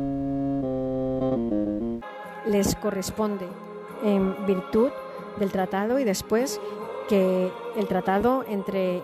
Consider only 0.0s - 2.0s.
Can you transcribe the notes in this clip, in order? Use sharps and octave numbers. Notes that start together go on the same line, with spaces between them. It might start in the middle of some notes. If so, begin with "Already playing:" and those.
Already playing: C#3
C3
C3
C3
A#2
G#2
G#2
A#2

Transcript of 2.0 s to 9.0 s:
les corresponde en virtud del tratado y después que el tratado entre